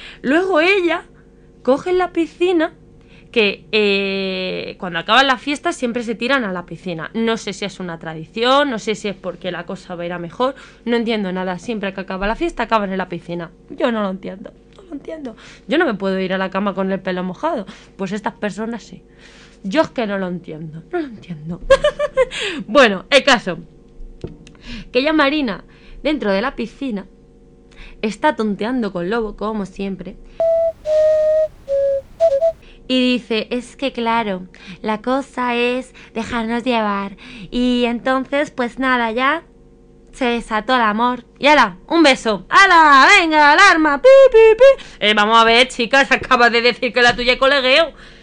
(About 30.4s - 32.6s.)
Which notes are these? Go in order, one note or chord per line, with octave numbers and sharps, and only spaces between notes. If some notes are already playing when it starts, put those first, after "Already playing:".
Already playing: E5
D#5
C#5
E5
C#5
E5